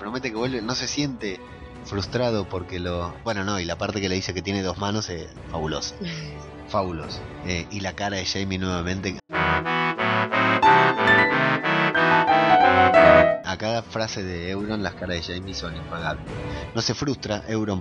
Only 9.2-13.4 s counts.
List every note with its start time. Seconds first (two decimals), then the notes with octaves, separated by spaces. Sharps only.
9.31 E2 D#3 F#3 B3
9.64 E3 B3 F#4
9.97 A2 F#3 B3
10.29 A2 F#3 C4 D#4 F#4
10.62 C3 E3 G3 D#4 F#4 A5
10.95 A2 G3 B3
11.07 A6
11.18 B6
11.28 C3 D#3 A3 D#4
11.62 D#3 F#3 A3 E4
11.95 E3 B3 D#4 F#4 G6
12.11 A5
12.27 D#3 A3 E4 G5
12.49 F#5
12.60 F#2 F#3 C4 G5
12.77 F#5
12.94 E2 D#3 F#3 B3 E5
13.05 D#5
13.16 D#5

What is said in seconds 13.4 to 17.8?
a cada frase de Euron las caras de Jamie son impagables. No se frustra Euron